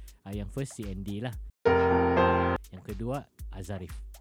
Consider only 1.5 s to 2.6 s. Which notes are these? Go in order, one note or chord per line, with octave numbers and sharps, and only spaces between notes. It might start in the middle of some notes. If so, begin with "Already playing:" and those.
F1 A#4
F2
F2 C5